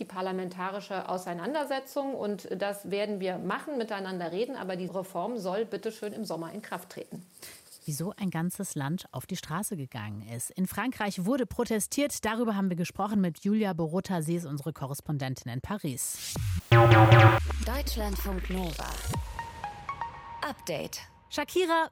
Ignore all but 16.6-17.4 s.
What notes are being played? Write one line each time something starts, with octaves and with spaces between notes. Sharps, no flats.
A#2
A2
A#2
A2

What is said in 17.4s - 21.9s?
Deutschlandfunk Nova. Update. Shakira